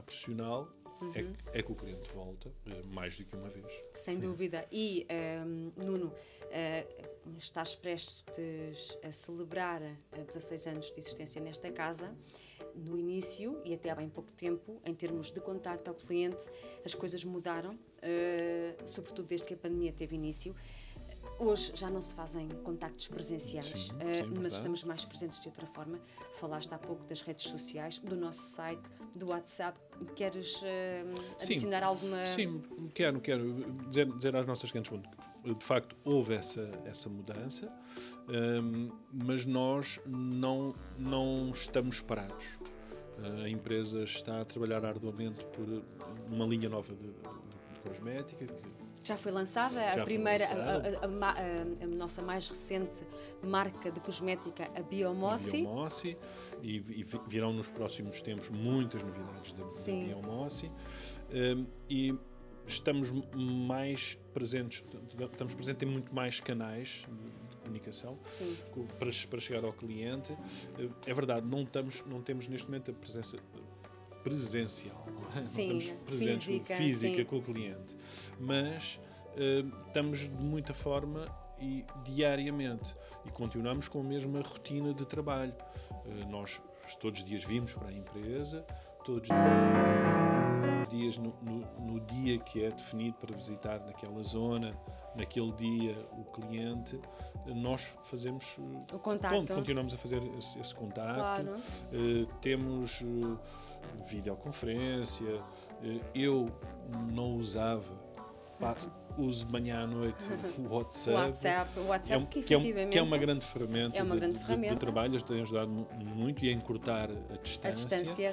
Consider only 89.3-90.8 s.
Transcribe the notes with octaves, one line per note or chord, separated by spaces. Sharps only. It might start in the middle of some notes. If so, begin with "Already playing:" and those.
Already playing: G#1 G2 E3
A3
G#1
E3
B2
C#4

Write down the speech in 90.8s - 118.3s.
os dias no, no- no dia que é definido para visitar naquela zona, naquele dia o cliente, nós fazemos eh, O contacto. Bom, continuamos a fazer esse, esse contacto. Claro. Eh, temos eh, videoconferência. Eh, eu não usava, uso de manhã à noite o O WhatsApp. WhatsApp, o WhatsApp É, um- que que, é um- que é uma grande ferramenta, é uma de, grande de- de ferramenta. trabalho, tem ajudado mu- muito e a encurtar a a distância. distância,